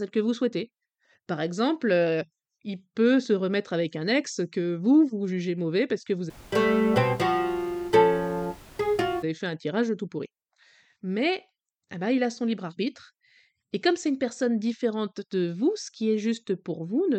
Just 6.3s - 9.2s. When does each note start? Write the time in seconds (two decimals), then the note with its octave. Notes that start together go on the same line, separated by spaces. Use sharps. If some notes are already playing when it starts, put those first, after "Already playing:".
6.52 G3 A3
6.96 B2 C4
7.20 F3 F#4
7.93 F3 C#4 A4
8.79 G#4
8.99 F4 F#4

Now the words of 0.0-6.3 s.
celle que vous souhaitez. Par exemple, euh, il peut se remettre avec un ex que vous vous jugez mauvais parce que vous